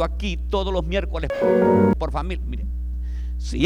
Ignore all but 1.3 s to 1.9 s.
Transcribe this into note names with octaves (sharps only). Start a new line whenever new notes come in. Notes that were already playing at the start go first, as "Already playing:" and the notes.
Already playing: C#5
F#3 A#3 B4
G2 A#4